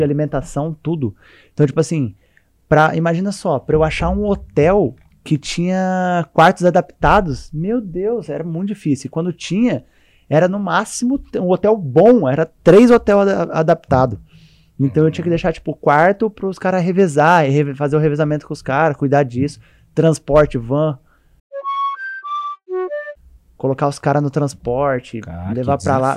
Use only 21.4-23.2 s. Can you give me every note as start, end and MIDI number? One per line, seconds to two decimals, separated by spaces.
21.52 21.62 73
21.63 21.97 85
21.97 22.19 91
22.23 22.53 86
22.69 22.87 66
22.89 23.09 74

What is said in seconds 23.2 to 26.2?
colocar os caras no transporte, Cara, levar pra lá.